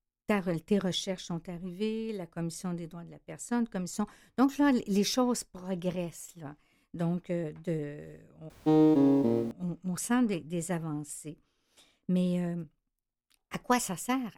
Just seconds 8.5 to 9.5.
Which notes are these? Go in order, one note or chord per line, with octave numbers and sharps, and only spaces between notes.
D#3
C#3
A#2